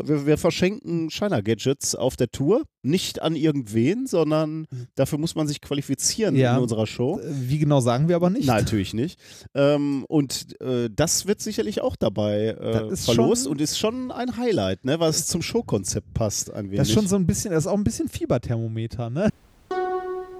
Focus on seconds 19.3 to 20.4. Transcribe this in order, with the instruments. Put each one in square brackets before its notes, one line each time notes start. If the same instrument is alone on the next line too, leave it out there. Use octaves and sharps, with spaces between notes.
[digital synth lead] F#4